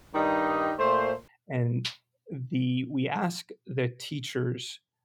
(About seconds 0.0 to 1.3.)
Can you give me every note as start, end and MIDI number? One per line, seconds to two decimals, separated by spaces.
0.14 0.72 43
0.14 0.72 51
0.14 0.72 55
0.14 0.72 63
0.79 1.12 46
0.79 1.12 57
0.79 1.12 72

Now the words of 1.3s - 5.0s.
and the we ask the teachers